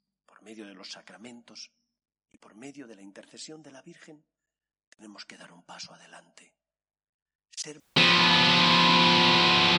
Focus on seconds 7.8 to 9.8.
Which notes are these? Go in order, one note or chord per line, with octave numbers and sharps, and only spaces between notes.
F3 B3